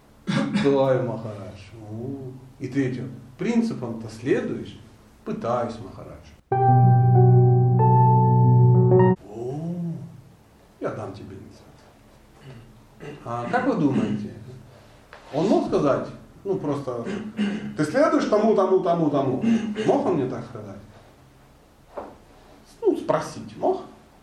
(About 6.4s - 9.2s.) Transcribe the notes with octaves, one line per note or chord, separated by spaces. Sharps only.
B2 G4 G5
B2
F#3
B2
B2 F#4 F#5
B2
F#3
F#3
B2 A4 A5
F#3
B2
B2
B2
F#3
F#3
F#3
A#5